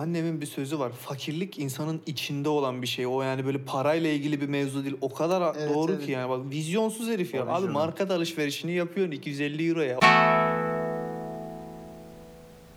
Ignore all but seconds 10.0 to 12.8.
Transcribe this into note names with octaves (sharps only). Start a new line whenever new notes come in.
E3 A3 B3 E4 F#4 E5